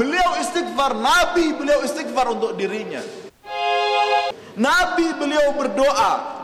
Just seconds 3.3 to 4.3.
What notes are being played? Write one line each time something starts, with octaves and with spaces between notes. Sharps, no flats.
G#4 C5 F5 G#5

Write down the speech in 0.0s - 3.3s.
Beliau istighfar. Nabi beliau istighfar untuk dirinya.